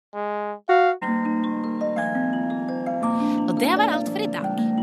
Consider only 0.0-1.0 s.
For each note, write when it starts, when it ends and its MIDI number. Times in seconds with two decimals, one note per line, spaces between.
0.14 0.55 56
0.69 0.91 66
0.69 0.90 77